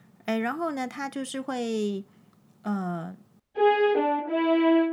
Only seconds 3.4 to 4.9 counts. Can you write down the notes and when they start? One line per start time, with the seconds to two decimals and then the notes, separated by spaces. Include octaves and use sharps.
3.59 G#4
3.98 D4
4.30 E4